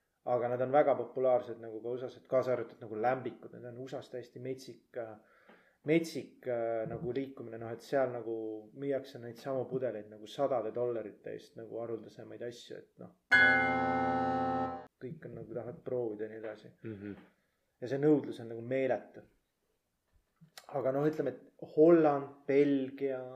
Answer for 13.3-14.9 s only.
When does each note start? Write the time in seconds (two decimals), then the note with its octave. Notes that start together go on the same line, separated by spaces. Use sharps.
13.32 F2 B2 C4 F#6 G#6 C7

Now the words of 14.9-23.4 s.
kõik on nagu tahavad proovida ja nii edasi. ja see nõudlus on nagu meeletu. aga noh, ütleme, et Holland, Belgia,